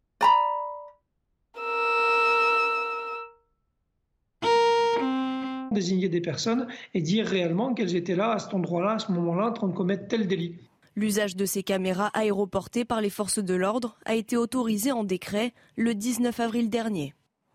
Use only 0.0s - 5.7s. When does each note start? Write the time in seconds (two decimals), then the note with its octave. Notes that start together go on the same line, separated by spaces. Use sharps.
0.21 D5 A#5 B5
1.60 A#4 E6
4.43 A#4
5.00 C4